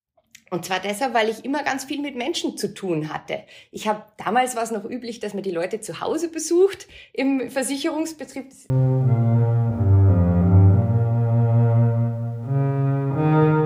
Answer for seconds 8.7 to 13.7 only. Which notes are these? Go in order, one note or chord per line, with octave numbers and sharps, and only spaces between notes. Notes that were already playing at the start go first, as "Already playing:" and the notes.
Already playing: C3
A#2
G2
F2
G2
A#2
C#3
D#3